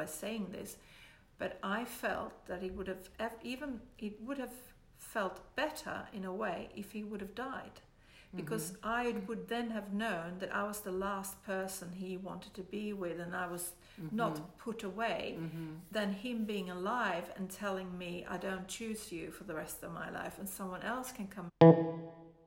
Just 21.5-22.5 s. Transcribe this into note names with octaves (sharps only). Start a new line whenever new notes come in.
E3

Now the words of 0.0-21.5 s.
saying this. But I felt that it would have even it would have felt better in a way if he would have died, because mm-hmm. I would then have known that I was the last person he wanted to be with, and I was mm-hmm. not put away. Mm-hmm. Than him being alive and telling me I don't choose you for the rest of my life, and someone else can come